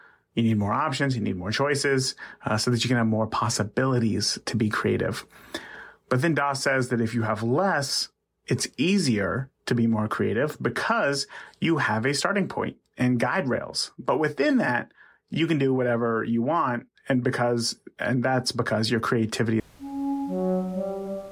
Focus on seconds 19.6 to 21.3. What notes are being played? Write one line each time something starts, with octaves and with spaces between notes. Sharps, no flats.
C#4
F#3
G3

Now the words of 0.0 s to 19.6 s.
You need more options. You need more choices uh, so that you can have more possibilities to be creative. But then Dauss says that if you have less, it's easier to be more creative because you have a starting point and guide rails. But within that, you can do whatever you want. And because, and that's because your creativity